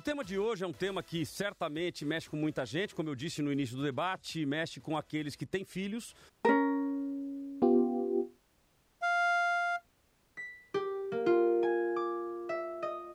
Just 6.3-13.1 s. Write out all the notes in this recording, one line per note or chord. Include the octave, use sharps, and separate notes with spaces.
C#4 A#4
B3 F4 G4
F5
B6
G4
A#3
F4
G#5
D6
E5
D#5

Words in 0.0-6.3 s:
tema de hoje é um tema que certamente mexe com muita gente, como eu disse no início do debate, mexe com aqueles que têm filhos,